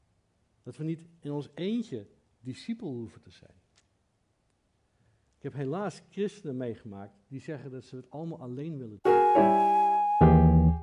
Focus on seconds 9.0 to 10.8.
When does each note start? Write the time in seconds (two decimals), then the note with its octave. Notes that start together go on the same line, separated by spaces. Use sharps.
9.05 F#4 G#4 A#4 G#5
9.35 G3 E4 C#5
10.21 D#2 E3 G4 G#4